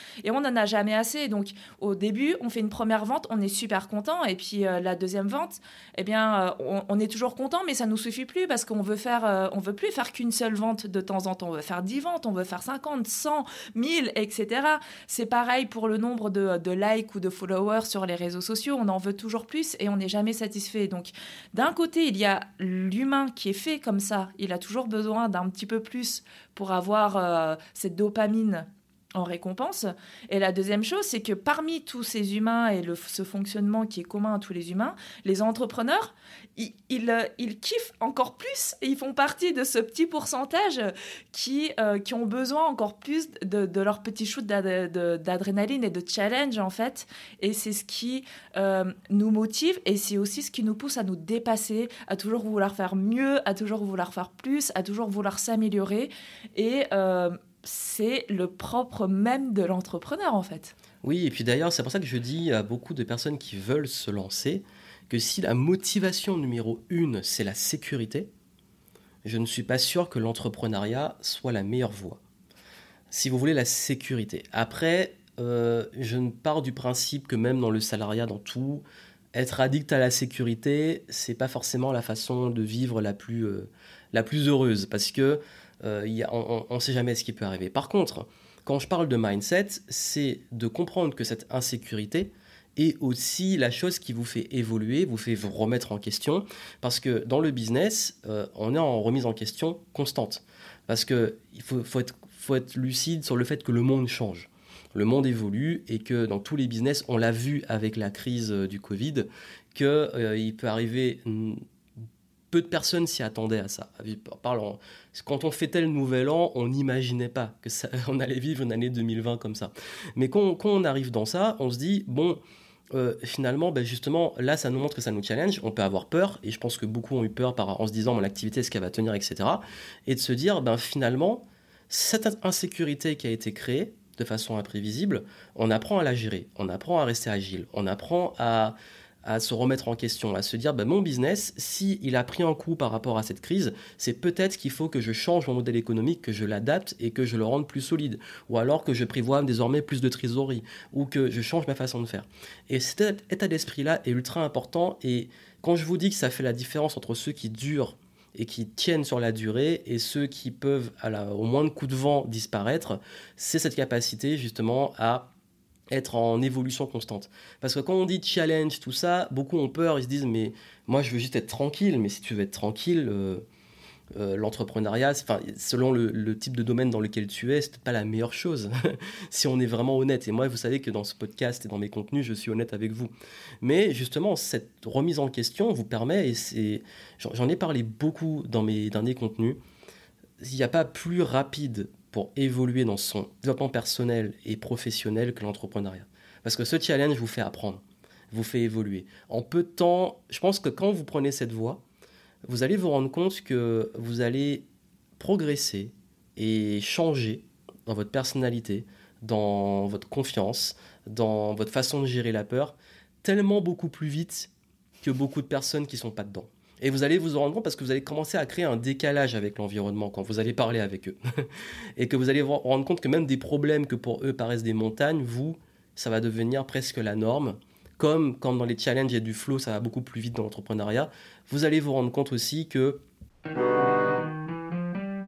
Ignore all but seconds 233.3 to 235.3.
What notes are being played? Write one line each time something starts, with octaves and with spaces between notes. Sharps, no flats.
D#3
B2 D3 G3 B3 D#4 F#4
C#3
D3
D3
D#3
E3
F3
G3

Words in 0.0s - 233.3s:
Et on n'en a jamais assez. Donc au début, on fait une première vente, on est super content. Et puis euh, la deuxième vente, eh bien, euh, on, est toujours content, mais ça nous suffit plus parce qu'on veut faire, euh, on veut plus faire qu'une seule vente de temps en temps. On veut faire 10 ventes, on veut faire 50, 100, 1000, etc. C'est pareil pour le nombre de, de likes ou de followers sur les réseaux sociaux. On en veut toujours plus et on n'est jamais satisfait. Donc d'un côté, il y a l'humain qui est fait comme ça. Il a toujours besoin d'un petit peu plus pour avoir cette dopamine en récompense. Et la deuxième chose, c'est que parmi tous ces humains et le, ce fonctionnement qui est commun à tous les humains, les entrepreneurs, ils, ils, kiffent encore plus ils font partie de ce petit pourcentage qui, euh, qui ont besoin encore plus de, de leur petit shoot d'adrénaline et de challenge en fait. Et c'est ce qui euh, nous motive et c'est aussi ce qui nous pousse à nous dépasser, à toujours vouloir faire mieux, à toujours vouloir faire plus, à toujours vouloir s'améliorer. Et euh, c'est le propre même de l'entrepreneur en fait. Oui, et puis d'ailleurs, c'est pour ça que je dis à beaucoup de personnes qui veulent se lancer que si la motivation numéro une, c'est la sécurité, je ne suis pas sûr que l'entrepreneuriat soit la meilleure voie. Si vous voulez la sécurité. Après, euh, je ne pars du principe que même dans le salariat, dans tout, être addict à la sécurité, c'est pas forcément la façon de vivre la plus, euh, la plus heureuse. Parce que euh, on ne sait jamais ce qui peut arriver. Par contre, quand je parle de mindset, c'est de comprendre que cette insécurité est aussi la chose qui vous fait évoluer, vous fait vous remettre en question, parce que dans le business, euh, on est en remise en question constante, parce que il faut, être, lucide sur le fait que le monde change. le monde évolue et que dans tous les business, on l'a vu avec la crise du Covid, qu'il euh, peut arriver peu de personnes s'y attendaient à ça. Quand on fêtait le nouvel an, on n'imaginait pas que ça, on allait vivre une année 2020 comme ça. Mais quand, quand on arrive dans ça, on se dit bon, euh, finalement, ben justement, là, ça nous montre que ça nous challenge. On peut avoir peur, et je pense que beaucoup ont eu peur par, en se disant mon activité, est-ce qu'elle va tenir, etc. Et de se dire, ben finalement, cette insécurité qui a été créée de façon imprévisible, on apprend à la gérer, on apprend à rester agile, on apprend à à se remettre en question, à se dire bah, mon business, si il a pris un coup par rapport à cette crise, c'est peut-être qu'il faut que je change mon modèle économique, que je l'adapte et que je le rende plus solide, ou alors que je prévois désormais plus de trésorerie, ou que je change ma façon de faire. Et cet état d'esprit-là est ultra important, et quand je vous dis que ça fait la différence entre ceux qui durent et qui tiennent sur la durée et ceux qui peuvent, à au moins de coup de vent, disparaître, c'est cette capacité justement à être en évolution constante. Parce que quand on dit challenge, tout ça, beaucoup ont peur, ils se disent mais moi je veux juste être tranquille, mais si tu veux être tranquille, euh, euh, l'entrepreneuriat, selon le, type de domaine dans lequel tu es, c'est pas la meilleure chose, si on est vraiment honnête. Et moi, vous savez que dans ce podcast et dans mes contenus, je suis honnête avec vous. Mais justement, cette remise en question vous permet, et c'est, j'en ai parlé beaucoup dans mes derniers contenus, il n'y a pas plus rapide pour évoluer dans son développement personnel et professionnel que l'entrepreneuriat. Parce que ce challenge vous fait apprendre, vous fait évoluer. En peu de temps, je pense que quand vous prenez cette voie, vous allez vous rendre compte que vous allez progresser et changer dans votre personnalité, dans votre confiance, dans votre façon de gérer la peur, tellement beaucoup plus vite que beaucoup de personnes qui ne sont pas dedans. Et vous allez vous en rendre compte parce que vous allez commencer à créer un décalage avec l'environnement quand vous allez parler avec eux. et que vous allez vous rendre compte que même des problèmes que pour eux paraissent des montagnes, vous, ça va devenir presque la norme. Comme quand dans les challenges il y a du flow, ça va beaucoup plus vite dans l'entrepreneuriat. Vous allez vous rendre compte aussi que